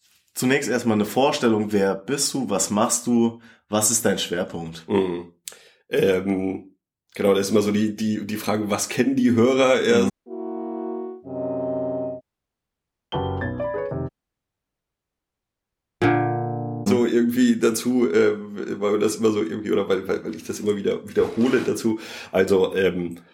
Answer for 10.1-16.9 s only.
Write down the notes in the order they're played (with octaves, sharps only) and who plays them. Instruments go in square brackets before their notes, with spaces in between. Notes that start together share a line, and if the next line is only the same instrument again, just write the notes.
[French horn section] A#3 E4 F#4
F#2 C3 D#5
[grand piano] F#1 F#4 G4 B4 A5 G7
B1 B3 G#6 A6
D5 B5
G#4 B4 C#5
F1 C3 D#3
[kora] A#2 D3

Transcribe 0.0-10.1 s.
zunächst erstmal eine Vorstellung, wer bist du, was machst du, was ist dein Schwerpunkt? Mhm. Ähm, Genau, das ist immer so die, die, die Frage, was kennen die Hörer eher Mhm.